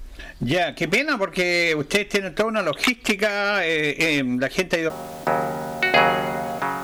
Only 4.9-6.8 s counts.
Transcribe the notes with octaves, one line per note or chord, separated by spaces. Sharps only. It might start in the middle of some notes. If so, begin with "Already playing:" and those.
Already playing: D#2 C#3 F#3
D#2 C#3 F#3
F#4
D#2 C#3 F#3 G#4
C#3 F#3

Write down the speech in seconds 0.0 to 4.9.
Ya, qué pena porque ustedes tienen toda una logística, eh, eh, la gente ha ido